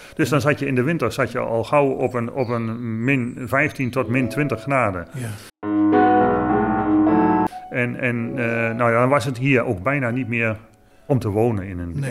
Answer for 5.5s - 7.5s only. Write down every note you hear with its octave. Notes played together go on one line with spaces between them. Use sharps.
G#2
G#3 B3 F#4
B1
A2 G#3
G#2
F#3 A3 E4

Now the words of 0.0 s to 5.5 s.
Dus dan zat je in de winter zat je al gauw op een, op een min 15 tot min 20 graden. Ja.